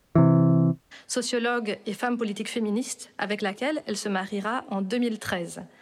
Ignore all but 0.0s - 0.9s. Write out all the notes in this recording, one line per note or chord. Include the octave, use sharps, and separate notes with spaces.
C3 E3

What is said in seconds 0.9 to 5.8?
sociologue et femme politique féministe, avec laquelle elle se mariera en 2013.